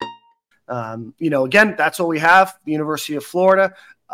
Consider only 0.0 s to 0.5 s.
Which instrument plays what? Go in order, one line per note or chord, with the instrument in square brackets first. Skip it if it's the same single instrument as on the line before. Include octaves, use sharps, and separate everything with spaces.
[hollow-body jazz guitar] A#5